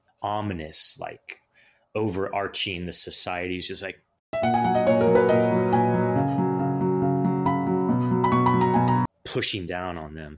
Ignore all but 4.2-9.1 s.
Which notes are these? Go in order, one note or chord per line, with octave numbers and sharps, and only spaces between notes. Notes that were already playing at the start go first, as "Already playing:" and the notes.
E5
A#2 F#5
G#5
F#3 F#5
D#5
A#2 C#5
A#4
F#3
B4
A#2 D#5
F#3
A#2 G#5
F#3
C#3
F#3
C#3
F#3
C#3
F#3
C#3 B5
F#3
B2
F#3
B5
B2 C#6
B5
F#3
A#5
B2 G#5
A#5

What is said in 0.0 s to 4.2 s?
ominous, like overarching the society is just like